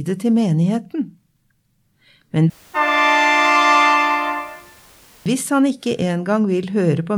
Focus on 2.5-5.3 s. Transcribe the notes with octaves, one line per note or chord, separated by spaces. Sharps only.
D4 F4 D#5 A5 C6 D6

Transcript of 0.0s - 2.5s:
det til menigheten. Men